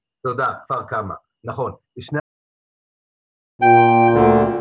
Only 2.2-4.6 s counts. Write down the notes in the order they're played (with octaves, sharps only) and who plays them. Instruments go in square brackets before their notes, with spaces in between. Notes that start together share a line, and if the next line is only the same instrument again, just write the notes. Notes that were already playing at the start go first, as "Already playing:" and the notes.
[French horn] A#2 [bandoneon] G5
[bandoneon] D2 D3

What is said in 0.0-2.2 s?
תודה, כפר קמא. נכון, שני